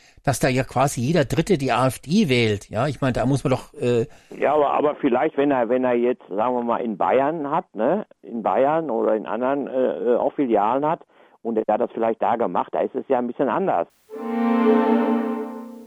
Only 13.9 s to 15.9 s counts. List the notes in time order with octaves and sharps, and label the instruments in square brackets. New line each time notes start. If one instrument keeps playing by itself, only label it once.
[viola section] A#3 C4 D4 A4